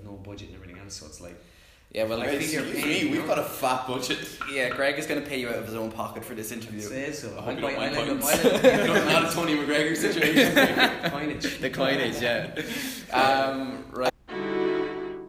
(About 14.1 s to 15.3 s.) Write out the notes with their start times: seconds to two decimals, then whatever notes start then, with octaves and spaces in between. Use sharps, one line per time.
14.28 D3 G3 D#4 E4 F#4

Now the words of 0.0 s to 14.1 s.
no budget and everything else. So it's like yeah, well, like, think you're paying, me, we've got a fat budget. yeah, Greg is going to pay you out of his own pocket for this interview. say so. I hope you don't I mind like points. I like- You know, not a Tony McGregor situation. coinage. The coinage, yeah. Um, right.